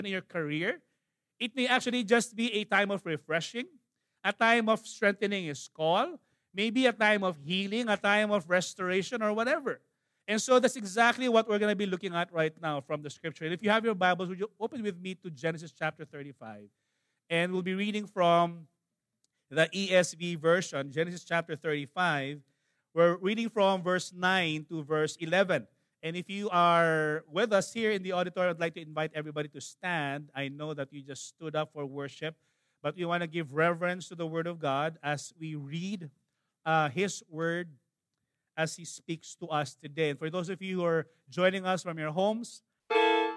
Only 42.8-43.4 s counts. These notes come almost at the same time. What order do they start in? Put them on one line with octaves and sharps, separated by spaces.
A#3 A4 E4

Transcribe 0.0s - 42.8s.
in your career. It may actually just be a time of refreshing, a time of strengthening his call, maybe a time of healing, a time of restoration, or whatever. And so that's exactly what we're going to be looking at right now from the scripture. And if you have your Bibles, would you open with me to Genesis chapter 35? And we'll be reading from the ESV version, Genesis chapter 35. We're reading from verse 9 to verse 11. And if you are with us here in the auditorium, I'd like to invite everybody to stand. I know that you just stood up for worship, but we want to give reverence to the Word of God as we read uh, His Word as He speaks to us today. And for those of you who are joining us from your homes,